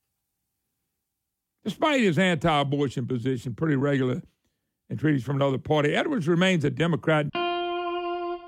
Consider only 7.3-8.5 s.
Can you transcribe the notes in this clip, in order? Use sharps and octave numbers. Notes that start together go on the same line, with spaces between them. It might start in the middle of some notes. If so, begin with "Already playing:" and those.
F4